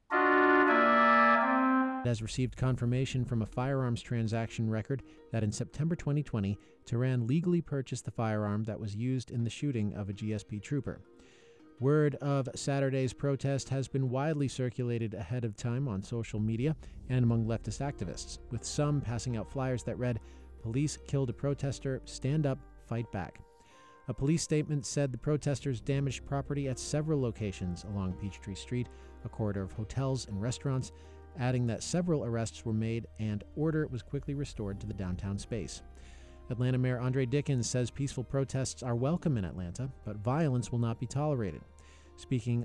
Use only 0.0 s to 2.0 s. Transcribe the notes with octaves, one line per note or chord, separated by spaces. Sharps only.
D4 F4 F#4 D#5
A#3 D5 E5 G#5
C4